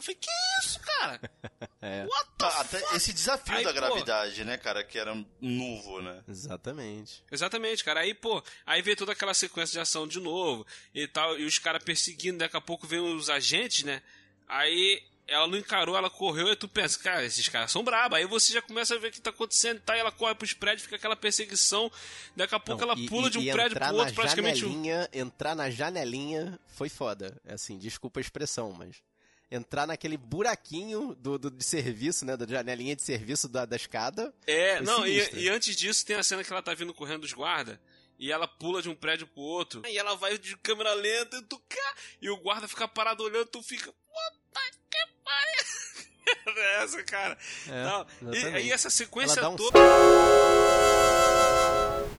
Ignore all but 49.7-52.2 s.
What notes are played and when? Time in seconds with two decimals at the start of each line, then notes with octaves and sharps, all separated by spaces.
49.75 F4 G#4 C5 C#5 E5 F#5